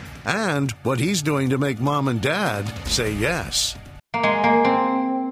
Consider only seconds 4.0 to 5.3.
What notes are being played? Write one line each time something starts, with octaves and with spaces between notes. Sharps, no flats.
A#3
G#3
A#3
C4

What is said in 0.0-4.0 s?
and what he's doing to make mom and dad say yes.